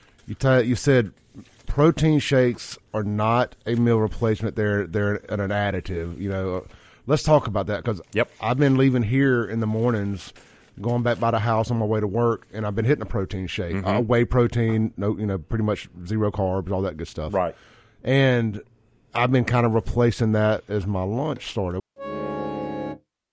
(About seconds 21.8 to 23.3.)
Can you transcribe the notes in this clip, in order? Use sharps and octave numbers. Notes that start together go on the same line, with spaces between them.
D2 G#2 C#4 C#5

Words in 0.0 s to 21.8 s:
You t- you said protein shakes are not a meal replacement; they're they're an, an additive. You know, uh, let's talk about that because Yep. I've been leaving here in the mornings, going back by the house on my way to work, and I've been hitting a protein shake, Mm-hmm. uh, whey protein, no, you know, pretty much zero carbs, all that good stuff. And I've been kind of replacing that as my lunch starter.